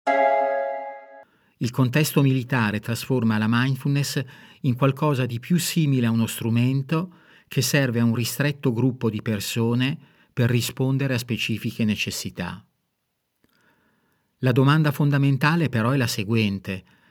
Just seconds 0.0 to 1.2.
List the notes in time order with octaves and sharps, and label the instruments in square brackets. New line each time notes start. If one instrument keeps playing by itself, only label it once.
[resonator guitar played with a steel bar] C#4 G#4 C#5 E5 F5